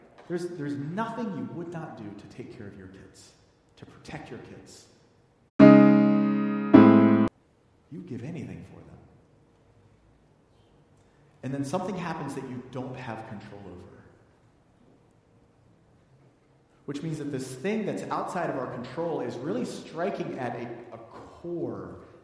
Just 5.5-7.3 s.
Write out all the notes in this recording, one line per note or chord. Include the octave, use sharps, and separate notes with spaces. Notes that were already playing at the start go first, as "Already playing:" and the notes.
C#3 G#3 D#4
A2 G#3 C4 E4